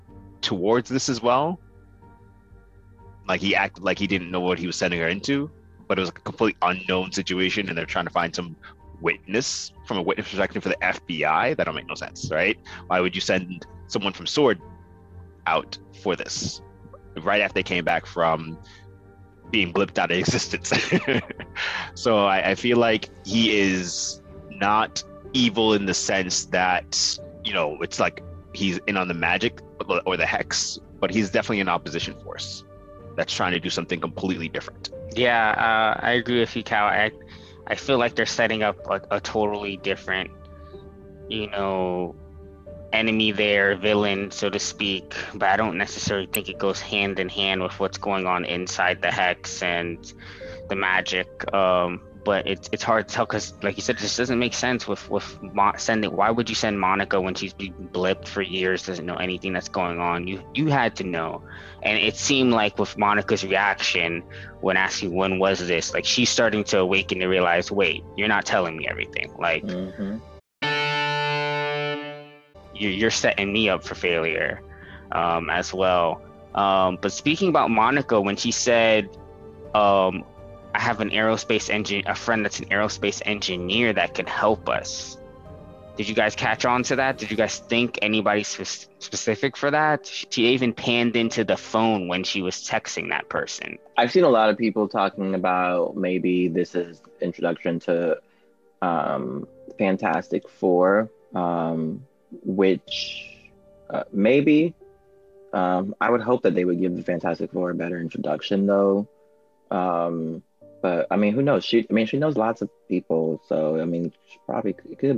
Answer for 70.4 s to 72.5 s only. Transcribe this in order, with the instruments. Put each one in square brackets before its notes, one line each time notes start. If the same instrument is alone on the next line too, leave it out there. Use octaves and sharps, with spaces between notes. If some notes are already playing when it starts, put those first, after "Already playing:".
[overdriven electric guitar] D4 A4